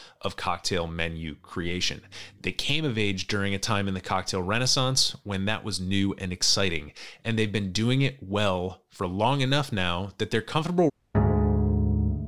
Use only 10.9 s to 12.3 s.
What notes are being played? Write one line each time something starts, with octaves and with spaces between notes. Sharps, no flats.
D2 G#2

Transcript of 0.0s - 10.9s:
of cocktail menu creation. They came of age during a time in the cocktail renaissance when that was new and exciting, and they've been doing it well for long enough now that they're comfortable